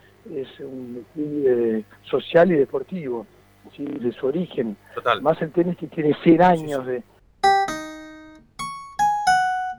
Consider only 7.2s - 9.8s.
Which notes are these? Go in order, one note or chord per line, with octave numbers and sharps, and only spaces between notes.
G4
D#4
C#6
G#5
F#5